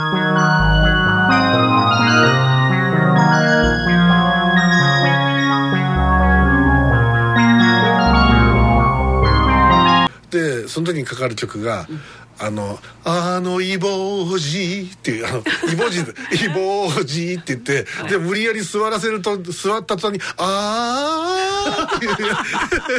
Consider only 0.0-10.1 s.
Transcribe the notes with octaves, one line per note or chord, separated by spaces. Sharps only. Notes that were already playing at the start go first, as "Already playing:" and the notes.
Already playing: D#3 G#6
F#3
D#3 F#6
G#1
F#3
G#2
C4 D#6
A#2
G#2 D#6
F6
A#3
F#6
C3 A#6
C3
F#3
D#3
A#3 G#6
F#6
A#3
G#6
A#1 G#6
F3
F#3
F#3
F3 A#6
G#6
C#3
G#6
C#4
C#4
A#6
C#3 G#6
F#3
C#2
C#4
C3
C#2
A#2
A#2
A#3 A#6
F#3 G#6
G#3
F6
C2
C#6
A#2
A#1
C3
C2
G#2 C6
C4
F3 A#5
G#5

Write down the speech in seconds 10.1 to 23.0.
でその時にかかる曲が「あのあのイボジ」っていうあの「イボジ」イボジって言って、で無理やり座らせると座った途端に「あー」っていう